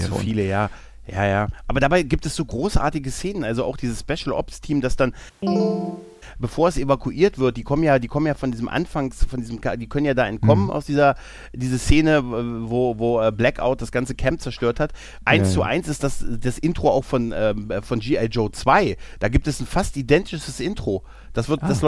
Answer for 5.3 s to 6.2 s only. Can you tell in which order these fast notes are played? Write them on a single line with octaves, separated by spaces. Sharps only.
G3 F4 F3 A4 E4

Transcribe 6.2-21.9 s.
bevor es evakuiert wird, die kommen ja, die kommen ja von diesem Anfangs, von diesem, die können ja da entkommen Mhm. aus dieser, diese Szene, wo, wo äh, Blackout das ganze Camp zerstört hat. Eins Ja, zu eins ist das, das Intro auch von, ähm, von G.I. Joe 2. Da gibt es ein fast identisches Intro. Das wird, das Ah.